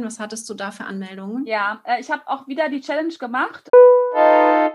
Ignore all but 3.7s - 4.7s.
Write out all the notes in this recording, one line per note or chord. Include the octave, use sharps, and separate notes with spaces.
B4
D#4 F4 A4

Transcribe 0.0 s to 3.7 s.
Was hattest du da für Anmeldungen? Ja, äh, ich habe auch wieder die Challenge gemacht.